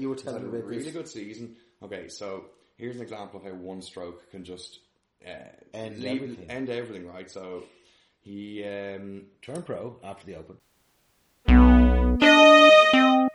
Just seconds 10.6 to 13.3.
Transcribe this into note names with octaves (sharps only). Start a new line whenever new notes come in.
B1 B3
D4 D#5
C4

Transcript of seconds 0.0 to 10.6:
you were He's telling had me a about really this. good season. Okay, so here's an example of how one stroke can just uh, End leave- everything. End everything, right? So he, um, Turn pro after the Open.